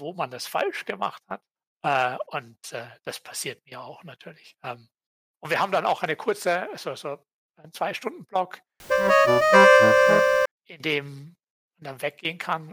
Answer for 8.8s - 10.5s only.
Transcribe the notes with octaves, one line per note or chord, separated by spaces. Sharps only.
C5 D5
G3
C#5 D#5
B2 D5
D#5
G3 C5 D5
A2
E3 G#3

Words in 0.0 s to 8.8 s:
wo man das falsch gemacht hat. Äh, und äh, das passiert mir auch natürlich. Ähm, und wir haben dann auch eine kurze, so, so einen Zwei-Stunden-Block,